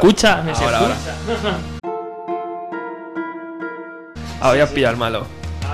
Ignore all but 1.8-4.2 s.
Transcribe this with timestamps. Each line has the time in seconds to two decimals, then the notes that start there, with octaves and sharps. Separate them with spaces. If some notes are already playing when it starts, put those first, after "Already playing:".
1.83 F4 A4 A5
2.28 F4 A4
2.72 E4 A#4 A#5
3.15 E4 A#4
3.60 E4 A#4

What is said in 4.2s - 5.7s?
Ahora ya pillado el malo.